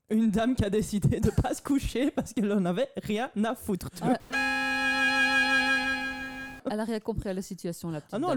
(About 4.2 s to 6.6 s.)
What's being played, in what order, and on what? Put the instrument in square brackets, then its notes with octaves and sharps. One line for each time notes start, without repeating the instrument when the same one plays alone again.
[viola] C4 G#5